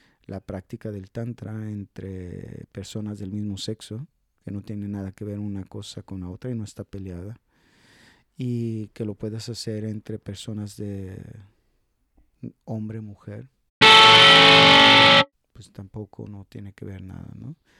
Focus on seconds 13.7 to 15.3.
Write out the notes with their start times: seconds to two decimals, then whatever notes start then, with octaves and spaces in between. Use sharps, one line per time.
13.82 C#4 A4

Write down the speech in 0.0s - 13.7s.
la práctica del tantra entre personas del mismo sexo, que no tiene nada que ver una cosa con la otra y no está peleada, y que lo puedas hacer entre personas de hombre, mujer,